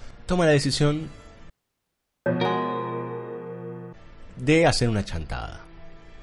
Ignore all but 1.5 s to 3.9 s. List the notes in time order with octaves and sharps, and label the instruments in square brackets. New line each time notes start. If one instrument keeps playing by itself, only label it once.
[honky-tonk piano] B2 F3 [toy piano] C#5
[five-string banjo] G#3 F#4 [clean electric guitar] A#4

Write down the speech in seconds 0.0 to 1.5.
toma la decisión